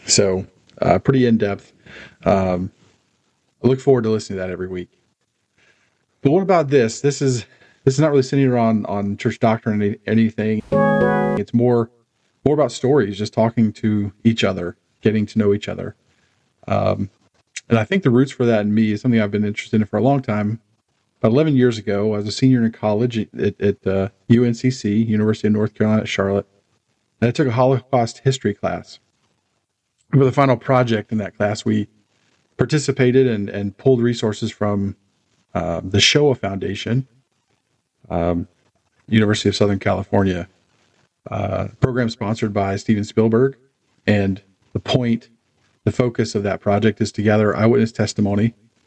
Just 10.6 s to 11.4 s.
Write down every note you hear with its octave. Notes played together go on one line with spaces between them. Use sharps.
D#3 G#3 B3 G#4 C#5
F#4 B4